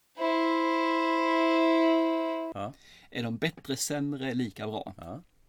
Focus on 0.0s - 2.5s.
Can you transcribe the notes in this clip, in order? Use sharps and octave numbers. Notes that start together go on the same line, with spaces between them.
E4 C5